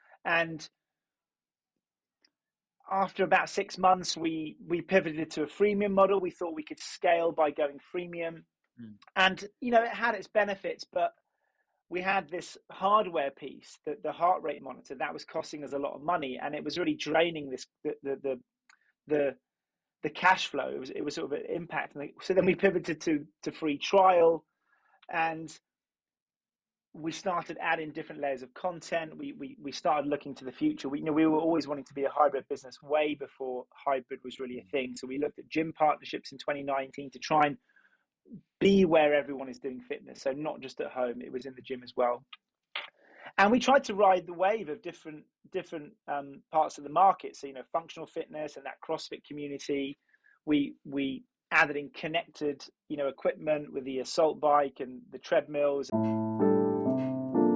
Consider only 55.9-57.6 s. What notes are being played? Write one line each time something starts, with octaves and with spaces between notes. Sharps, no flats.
A2
G3 D4 A4
C3
F3 A#3 D4 A4